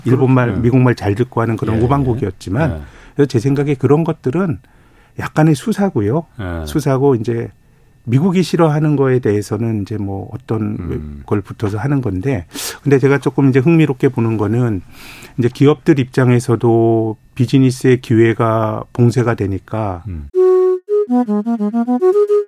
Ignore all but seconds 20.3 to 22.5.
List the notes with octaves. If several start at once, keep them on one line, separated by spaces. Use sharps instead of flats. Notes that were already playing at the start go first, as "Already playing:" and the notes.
F#4
G#4
B3
G#3
A#3
G#3
A#3
B3
F#4
G#4
G#4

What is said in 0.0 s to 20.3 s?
일본 말, 그렇죠. 미국 말 잘 듣고 하는 그런 예. 우방국이었지만 예. 그래서 제 생각에 그런 것들은 약간의 수사고요. 예. 수사고 이제 미국이 싫어하는 거에 대해서는 이제 뭐 어떤 음. 걸 붙어서 하는 건데 근데 제가 조금 이제 흥미롭게 보는 거는 이제 기업들 입장에서도 비즈니스의 기회가 봉쇄가 되니까 음.